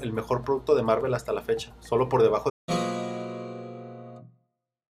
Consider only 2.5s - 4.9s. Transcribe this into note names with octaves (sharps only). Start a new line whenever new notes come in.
B2 F3 F#3 G#3 A#3 B3